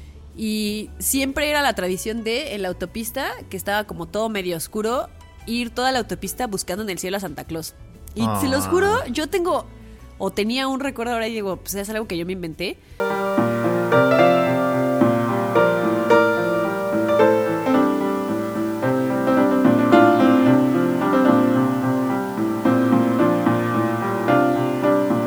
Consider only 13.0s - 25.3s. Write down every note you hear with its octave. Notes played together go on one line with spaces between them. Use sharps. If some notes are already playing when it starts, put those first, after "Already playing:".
Already playing: G3 A#4 D5
G3
A#2
F3
C3 A#4 D5
E5
F3 D5 F5
C3
C3
A#2
G3
F3 A#4 D5
A2
A2 A#4 D5
F3
G3
A2
D5
A2 A4 C5
E3
C4
G3 D4
G3
A2
A2
C3 C4
G3
C4
G3 D4
C4
A#2 D4
D4
A2 D4 F4
A2 C4
C3 D4
F3
G3 D4
C4
A#2 D4
C3
C3
G3
A2
A#2 C4
A#2
F3 D4
A#2
A2
G3
C3 D4 F4
C3
G3 D4
A#2